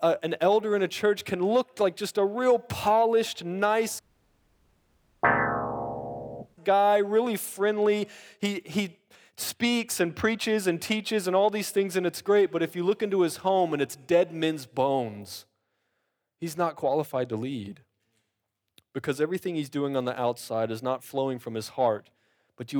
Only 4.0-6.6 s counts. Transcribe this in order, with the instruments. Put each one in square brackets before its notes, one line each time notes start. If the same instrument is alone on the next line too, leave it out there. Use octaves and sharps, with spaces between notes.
[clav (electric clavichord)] C#2 A#2 D#3 A3 B3 C4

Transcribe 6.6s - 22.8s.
guy, really friendly. He, he speaks and preaches and teaches and all these things, and it's great. But if you look into his home and it's dead men's bones, he's not qualified to lead because everything he's doing on the outside is not flowing from his heart. But you